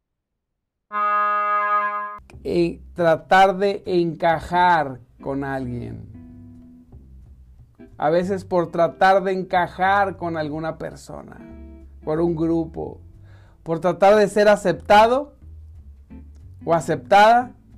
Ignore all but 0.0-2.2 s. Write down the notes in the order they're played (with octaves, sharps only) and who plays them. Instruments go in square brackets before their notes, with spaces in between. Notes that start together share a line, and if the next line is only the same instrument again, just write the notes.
[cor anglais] G#3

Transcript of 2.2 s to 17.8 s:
eh, tratar de encajar con alguien. A veces por tratar de encajar con alguna persona, por un grupo, por tratar de ser aceptado o aceptada,